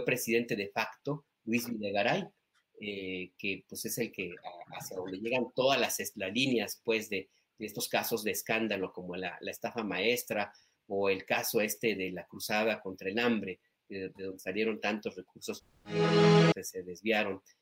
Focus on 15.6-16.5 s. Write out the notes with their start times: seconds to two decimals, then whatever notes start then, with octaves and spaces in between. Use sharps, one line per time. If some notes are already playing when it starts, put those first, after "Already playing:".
15.83 G#2 E3 G#3 G#4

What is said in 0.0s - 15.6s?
presidente de facto, Luis Videgaray, eh, que pues es el que hacia donde llegan todas las, líneas pues de, estos casos de escándalo como la, estafa maestra o el caso este de la cruzada contra el hambre, de, donde salieron tantos recursos